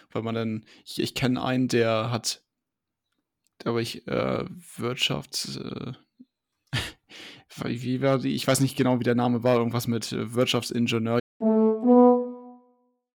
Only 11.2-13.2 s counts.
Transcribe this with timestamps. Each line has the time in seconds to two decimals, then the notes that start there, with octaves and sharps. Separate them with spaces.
11.42 A3
11.83 B3